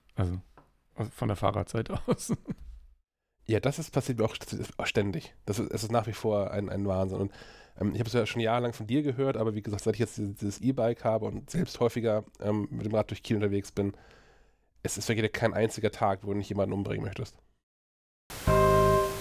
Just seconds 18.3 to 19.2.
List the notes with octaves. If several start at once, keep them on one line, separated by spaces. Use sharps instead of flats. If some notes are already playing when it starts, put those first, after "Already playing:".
G#1 G4 C5 D#5